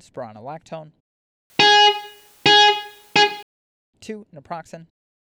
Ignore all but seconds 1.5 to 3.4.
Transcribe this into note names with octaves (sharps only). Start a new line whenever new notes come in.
G#4
G#4
G#4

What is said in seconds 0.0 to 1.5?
Spironolactone,